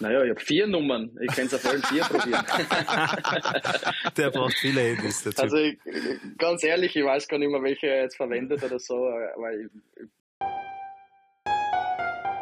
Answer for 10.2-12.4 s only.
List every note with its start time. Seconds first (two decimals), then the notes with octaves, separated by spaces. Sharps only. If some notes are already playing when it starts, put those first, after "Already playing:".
10.41 G5
11.46 G#5
11.73 F#5
11.99 F5
12.25 G5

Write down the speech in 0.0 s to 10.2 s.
Naja, ich habe vier Nummern. Ich kann es auf allen vier probieren. Der braucht viele Handys dazu. Also ich, ganz ehrlich, ich weiß gar nicht mehr, welche er jetzt verwendet oder so, weil ich,